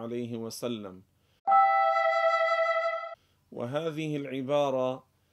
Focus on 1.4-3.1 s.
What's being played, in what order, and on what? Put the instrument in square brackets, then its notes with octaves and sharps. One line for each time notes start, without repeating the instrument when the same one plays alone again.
[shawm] E5 [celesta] G5 E6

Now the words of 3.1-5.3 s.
وهذه العبارة